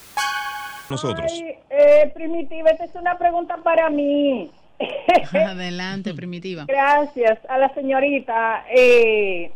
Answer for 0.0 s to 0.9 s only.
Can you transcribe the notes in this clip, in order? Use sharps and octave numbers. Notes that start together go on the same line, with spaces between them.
G#5 C#6 F#6 G6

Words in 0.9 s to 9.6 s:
nosotros? Eh, Primitiva, esta es una pregunta para mí. Adelante, Primitiva. Gracias a la señorita. Eh,